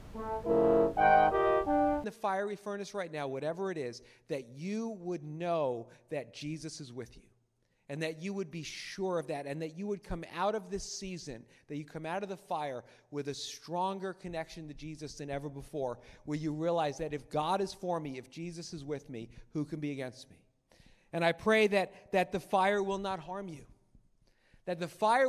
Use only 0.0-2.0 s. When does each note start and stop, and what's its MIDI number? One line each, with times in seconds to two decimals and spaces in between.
0.15 0.35 57
0.45 0.85 49
0.45 0.85 53
0.45 0.85 57
0.45 0.85 64
0.45 0.85 70
0.97 1.29 44
0.97 1.29 51
0.97 1.29 75
0.97 1.29 78
0.97 1.29 79
1.30 1.59 65
1.30 1.59 67
1.30 1.59 70
1.30 1.59 75
1.66 1.96 62
1.66 1.96 79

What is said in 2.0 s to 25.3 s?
the fiery furnace right now, whatever it is, that you would know that Jesus is with you and that you would be sure of that, and that you would come out of this season, that you come out of the fire with a stronger connection to Jesus than ever before, where you realize that if God is for me, if Jesus is with me, who can be against me? And I pray that, that the fire will not harm you. That the fire